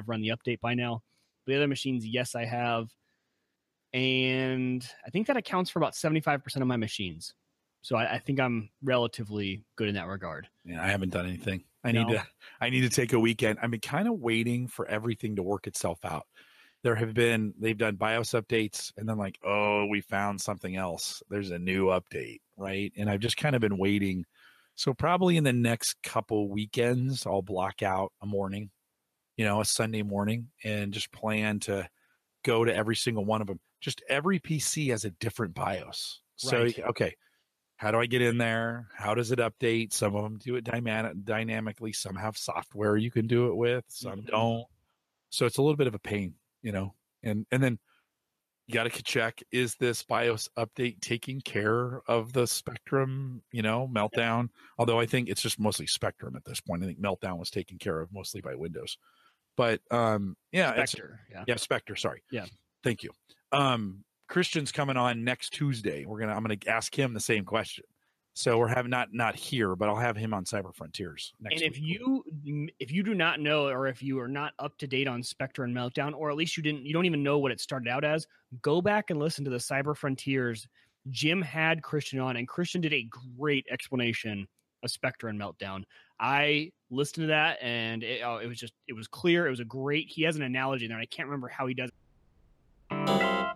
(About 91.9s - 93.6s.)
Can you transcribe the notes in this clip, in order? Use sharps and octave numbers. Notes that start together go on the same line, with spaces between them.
D3 G3 E4
C2 F#3
E5 F5 C6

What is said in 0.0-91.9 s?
have run the update by now. But the other machines, yes, I have. And I think that accounts for about 75% of my machines. So I, I think I'm relatively good in that regard. Yeah, I haven't done anything. I need no. to I need to take a weekend. I've been kind of waiting for everything to work itself out. There have been they've done BIOS updates and then like, oh, we found something else. There's a new update, right? And I've just kind of been waiting. So probably in the next couple weekends, I'll block out a morning, you know, a Sunday morning and just plan to go to every single one of them. Just every PC has a different BIOS. So Right. okay, how do I get in there? How does it update? Some of them do it dyna- dynamically. Some have software you can do it with. Some Mhm. don't. So it's a little bit of a pain, you know. And and then you got to check: is this BIOS update taking care of the Spectrum, you know, meltdown? Although I think it's just mostly Spectrum at this point. I think meltdown was taken care of mostly by Windows. But um, yeah, it's- Spectre. Yeah. yeah, Spectre. Sorry. Yeah. Thank you. Um, Christian's coming on next Tuesday. We're gonna. I'm gonna ask him the same question. So we're having not not here, but I'll have him on Cyber Frontiers next. And if week. you if you do not know or if you are not up to date on Spectre and Meltdown, or at least you didn't you don't even know what it started out as, go back and listen to the Cyber Frontiers. Jim had Christian on, and Christian did a great explanation of Spectre and Meltdown. I listened to that, and it, oh, it was just it was clear. It was a great. He has an analogy there, and I can't remember how he does.